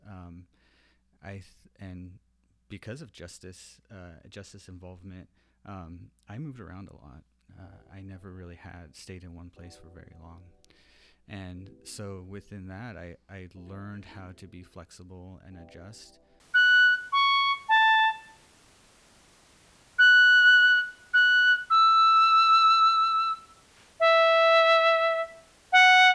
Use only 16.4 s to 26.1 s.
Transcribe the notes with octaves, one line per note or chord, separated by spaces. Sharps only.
F#6
C#6
A5
F#6
F#6
E6
E5
F#5